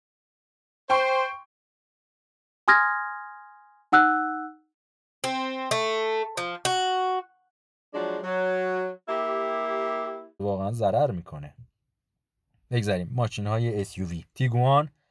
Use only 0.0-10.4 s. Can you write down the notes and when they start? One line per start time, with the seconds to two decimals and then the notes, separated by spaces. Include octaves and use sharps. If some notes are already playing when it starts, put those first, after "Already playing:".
0.90 C5 G5 C6 C#6
2.68 G#5 C6 D#6 F6 G#6 A#6
3.92 D#4 F#5 E6 F#6
5.24 C4
5.71 A3
6.37 F3
6.65 F#4
7.93 F3 F#3 G#3 D4
8.22 F#3
9.08 A#3 E4 G4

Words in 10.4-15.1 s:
واقعا ضرر می‌کنه. بگذاریم. ماشین های SUV تیگوان